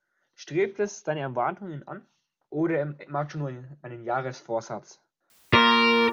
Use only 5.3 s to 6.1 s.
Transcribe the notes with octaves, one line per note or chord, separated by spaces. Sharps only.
A#2 A#4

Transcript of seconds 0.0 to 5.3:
Strebt es deine Erwartungen an? Oder magst du nur einen Jahresvorsatz,